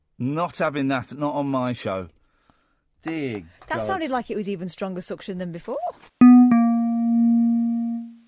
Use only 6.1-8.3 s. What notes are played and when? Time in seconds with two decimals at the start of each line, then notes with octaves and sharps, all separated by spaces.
6.21 B3
6.51 A#3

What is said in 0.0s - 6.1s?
Not having that. Not on my show. Dear That God. sounded like it was even stronger suction than before.